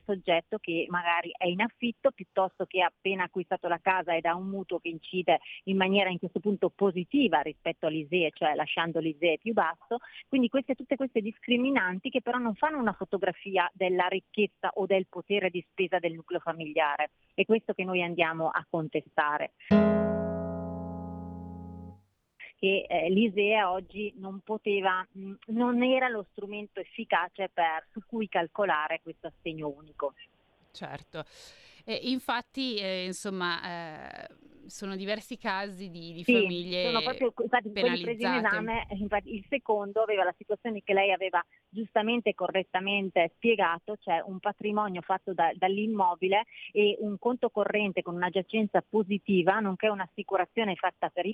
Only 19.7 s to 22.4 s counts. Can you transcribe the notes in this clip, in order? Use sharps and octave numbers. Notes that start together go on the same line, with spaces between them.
F2 G#3 A#4 D5 E5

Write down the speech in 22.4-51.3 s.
che eh, l'ISEA oggi non poteva, mh, non era lo strumento efficace per, su cui calcolare questo assegno unico. Certo, e infatti eh, insomma eh, sono diversi casi di, di sì, famiglie sono proprio, infatti, presi in esame, infatti, il secondo aveva la situazione che lei aveva giustamente e correttamente spiegato, cioè un patrimonio fatto da, dall'immobile e un conto corrente con una giacenza positiva, nonché un'assicurazione fatta per i